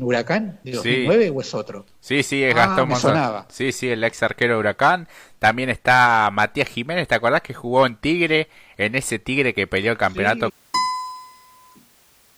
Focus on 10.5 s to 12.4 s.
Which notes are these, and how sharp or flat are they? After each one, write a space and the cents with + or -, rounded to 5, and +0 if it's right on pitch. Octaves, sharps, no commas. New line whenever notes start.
B5 +40